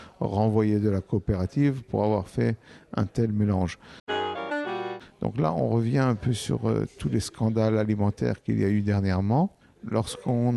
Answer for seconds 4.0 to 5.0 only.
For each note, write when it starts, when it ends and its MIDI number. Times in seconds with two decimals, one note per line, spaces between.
4.08 4.35 42
4.08 4.35 51
4.08 4.35 68
4.35 4.47 42
4.35 4.47 52
4.35 4.47 55
4.35 4.47 70
4.35 4.47 73
4.35 4.47 77
4.50 4.61 62
4.65 4.94 46
4.65 4.94 55
4.65 4.94 66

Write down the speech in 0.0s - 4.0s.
renvoyé de la coopérative pour avoir fait un tel mélange.